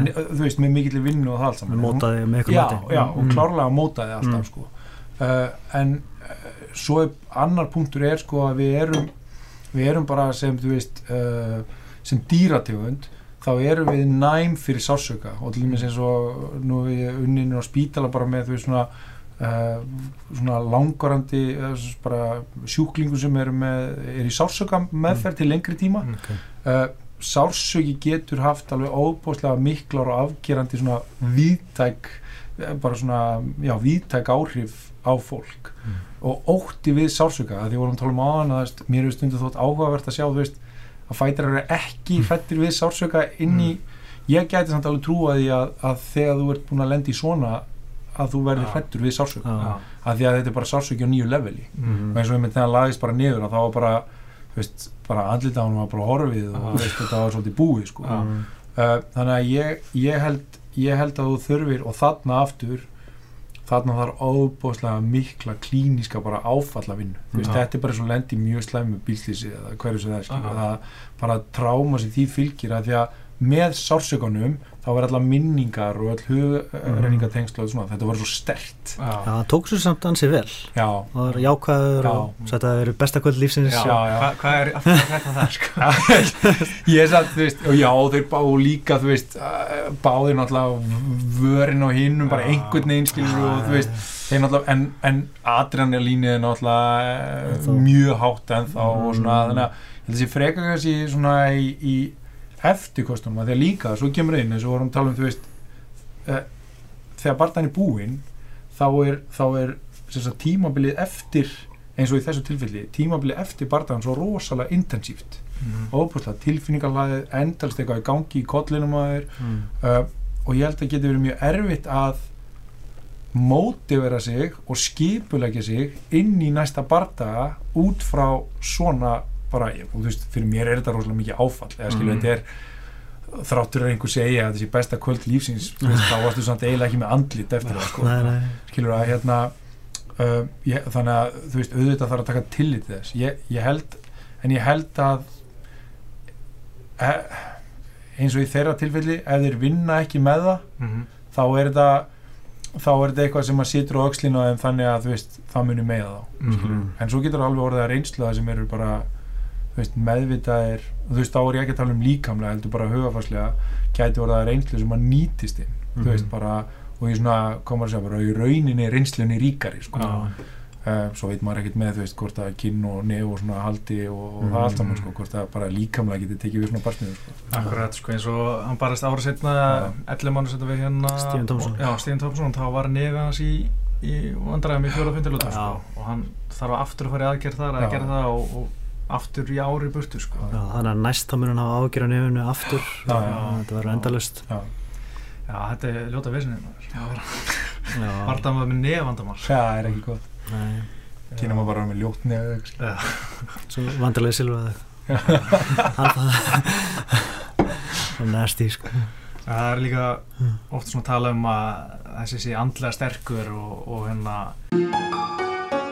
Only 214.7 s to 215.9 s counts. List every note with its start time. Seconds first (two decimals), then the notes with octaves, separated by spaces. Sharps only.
214.72 F3
214.93 G#5
215.12 D6
215.38 F#4
215.72 C#4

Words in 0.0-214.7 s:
Nei, þú veist, með mikill vinnu og það allt saman mótaði með ykkur já, mati já, og Mm. klárlega mótaði alltaf Mm. sko. uh, en svo er annar punktur er sko að við erum við erum bara sem þú veist uh, sem dýrategund þá erum við næm fyrir sársöka og til dæmis eins og nú er ég unninu á spítala bara með þú veist svona Uh, svona langvarandi uh, bara sjúklingu sem er, með, er í sársöka meðferð til lengri tíma Mm. uh, sársöki getur haft alveg óbúslega miklar og afgerandi svona víðtæk eh, bara svona, já, víðtæk áhrif á fólk Mm. Og ótti við sársöka, að því vorum tala um áðan að mér hefur stundu þótt áhugavert að sjá veist, að fætir eru ekki Mm. hrættir við sársöka inn í ég gæti samt alveg trúa því að, að þegar þú ert búin að lenda í svona að þú verður Já. hrættur við Já. Já. að því að þetta er bara sársöki á nýju leveli Mm. og eins og við með þegar hann lagðist bara niður og þá var bara, veist, bara andlita hann var bara horfið og þú veist, þetta var svolítið búið sko. Mm. uh, þannig að ég, ég, held, ég held að þú þurfir og þarna aftur þarna þarf óbúslega mikla klíniska bara áfalla vinnu þú veist, Já. þetta er bara svo lendi mjög slæmu bílslýsi eða hverju sem það er skilur, Já. það bara tráma sem því fylgir að því að með sársökunum þá er allar minningar og all hugreiningatengslu og svona, þetta var svo stert Já, Já. það tók svo samt ansið vel já, það var jákvæður Já. og þetta verið besta kvöld lífsins Já. Já, já. Hva, hvað er aftur að hætta það sko? ég er satt, þú veist, já, þeir bá líka, þú veist, uh, báðir náttúrulega vörin og hinnum, bara einhvern veginn, skilur og þú veist, þeir náttúrulega, en, en adrenalínið er náttúrulega Ennþá. mjög hátt ennþá og svona, Mm. þannig að þessi freka kannski svona í, í eftirkostunum, að því að líka, svo kemur inn, eins og vorum tala um, þú veist, uh, þegar barndan er búinn, þá er, þá er sagt, tímabilið eftir, eins og í þessu tilfelli, tímabilið eftir barndan svo rosalega intensíft Mm. óbúslega tilfinningarlæðið endalst eitthvað í gangi í kollinum að þér mm. uh, og ég held að geti verið mjög erfitt að mótivera sig og skipulegja sig inn í næsta bardaga út frá svona bara, þú veist, fyrir mér er þetta rosalega mikið áfall eða skilur, Mhm. þetta er þráttur að einhver segja að þessi besta kvöld lífsins veist, þá varstu samt eiginlega ekki með andlit eftir það sko skilur að hérna uh, ég, þannig að þú veist auðvitað þarf að taka tillit til þess ég, ég held, en ég held að e, eins og í þeirra tilfelli ef þeir vinna ekki með það Mhm. þá er þetta þá er þetta eitthvað sem að situr á á þeim þannig að þú veist, það muni með þá Mhm. en svo getur alveg orðið að reynslu það sem eru bara veist, meðvitaðir þú veist, þá er ég ekki að tala um líkamlega heldur bara hugafarslega, gæti orðið að reynslu sem að nýtist inn, þú Mhm. veist, bara og ég svona, komar að segja, bara í rauninni reynslunni ríkari, sko Já. uh, svo veit maður ekkert með, þú veist, hvort að kinn og nef og svona haldi og, og Mhm. það allt saman, sko, hvort að bara líkamlega geti tekið við svona barsmiður, sko Akkurat, sko, eins og hann barist ára setna 11 mánu setna við hérna Stephen Thompson. Já, Stephen Thompson, þá var nefið hans í, í vandræðum í fjóra fundilóta Já. sko. og hann þarf aftur að fara í aðgerð þar að Já. gera það og, og aftur í ári burtu sko. Já, þannig að næst þá mun hann hafa ágjör á nefnu aftur. Já, já. þetta verður endalust Já, Já, þetta er ljóta vissinni Já, Vardamað með nefandamál. Það er ekki gott. Nei, kynna maður bara með ljótt nef eða eitthvað, Já, svo vandarlega silfa það nasty sko. Það er líka Mm. oft svona tala um að þessi sé andlega sterkur og, og hérna